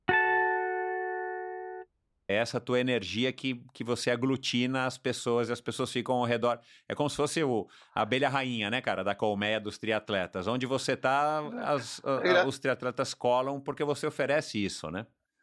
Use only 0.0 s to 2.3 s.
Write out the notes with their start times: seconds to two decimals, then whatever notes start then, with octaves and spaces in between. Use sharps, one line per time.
0.09 F#4 A4 A5